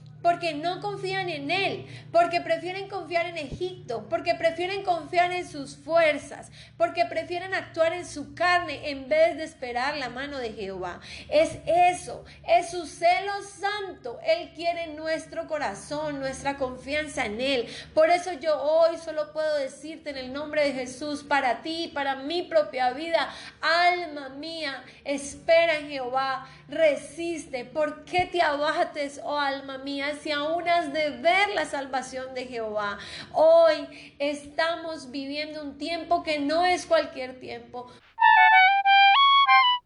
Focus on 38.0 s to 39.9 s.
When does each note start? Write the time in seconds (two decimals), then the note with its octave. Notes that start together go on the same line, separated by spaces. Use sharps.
38.21 A5 A#5
38.37 F#5
38.51 F#5
38.68 G5
38.84 G5
39.15 C#6
39.47 G5 C6
39.63 B5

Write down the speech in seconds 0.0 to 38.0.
Porque no confían en Él, porque prefieren confiar en Egipto, porque prefieren confiar en sus fuerzas, porque prefieren actuar en su carne en vez de esperar la mano de Jehová. Es eso, es su celo santo. Él quiere nuestro corazón, nuestra confianza en Él. Por eso yo hoy solo puedo decirte en el nombre de Jesús, para ti, para mi propia vida, alma mía, espera en Jehová, resiste. ¿Por qué te abates, oh alma mía? Aún has de ver la salvación de Jehová. Hoy estamos viviendo un tiempo que no es cualquier tiempo.